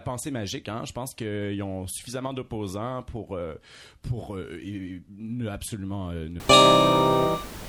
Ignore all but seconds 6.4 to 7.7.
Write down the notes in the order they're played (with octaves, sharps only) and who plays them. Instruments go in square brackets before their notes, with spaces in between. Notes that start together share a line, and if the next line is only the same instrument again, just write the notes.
[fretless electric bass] C3 [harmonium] E3 G3 D#4 [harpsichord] D5 G#5 A#5 [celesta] D6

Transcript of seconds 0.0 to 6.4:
pensée magique. Hein? Je pense qu'ils ont suffisamment d'opposants pour, euh, pour ne absolument ne